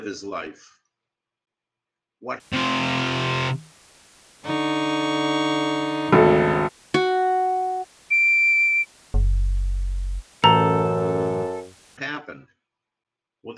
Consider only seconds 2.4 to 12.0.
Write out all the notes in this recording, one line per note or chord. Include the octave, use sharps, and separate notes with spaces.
C3 F4
D3 D#4 C#6
G#1 D2 C#3 A4
F#4
D7
F#1
A1 F#2 A4 A#5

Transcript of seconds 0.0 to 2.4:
his life, what